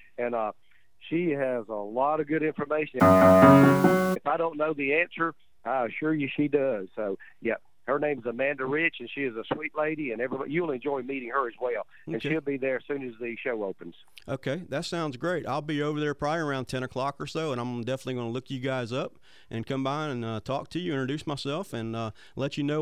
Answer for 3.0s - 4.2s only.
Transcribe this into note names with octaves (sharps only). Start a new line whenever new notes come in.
F#2
F#2
C#3
F#3
F#3